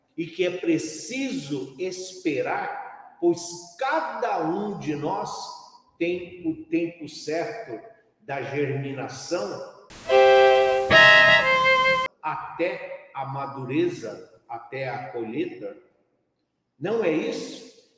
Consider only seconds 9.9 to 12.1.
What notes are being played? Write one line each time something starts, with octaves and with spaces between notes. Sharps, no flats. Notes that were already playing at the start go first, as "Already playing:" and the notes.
G4 C5 E5
D#5 E5 G#5 A#5 C6
C5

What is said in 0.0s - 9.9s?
e que é preciso esperar, pois cada um de nós tem o tempo certo da germinação